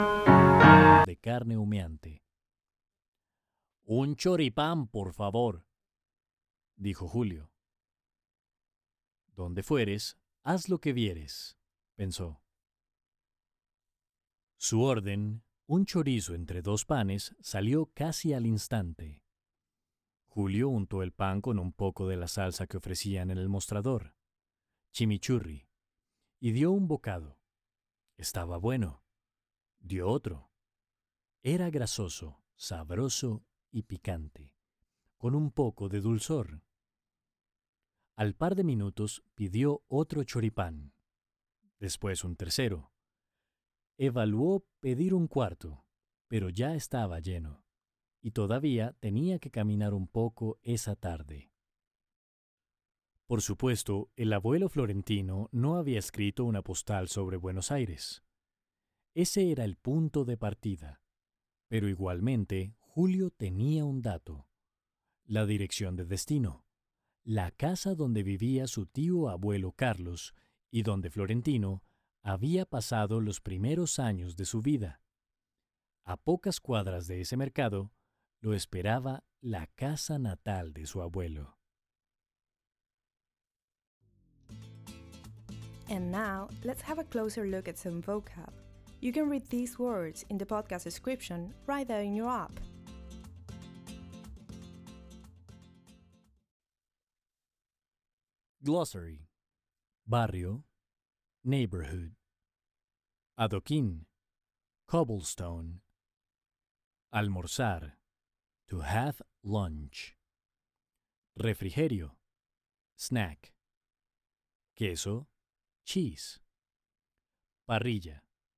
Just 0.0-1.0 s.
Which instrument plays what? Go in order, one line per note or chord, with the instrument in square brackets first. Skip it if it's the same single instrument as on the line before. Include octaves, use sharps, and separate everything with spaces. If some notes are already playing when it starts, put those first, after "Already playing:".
Already playing: [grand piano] G#3
F#2 C#3 F#3 C#4
F#2 D#3 A#3 A#4